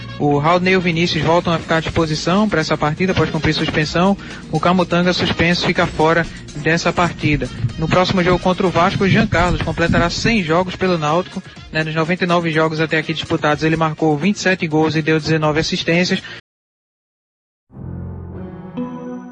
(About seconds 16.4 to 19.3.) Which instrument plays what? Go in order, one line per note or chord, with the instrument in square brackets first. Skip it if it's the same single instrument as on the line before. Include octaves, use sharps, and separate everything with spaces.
[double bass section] F1 C2
E3 F#3
[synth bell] B3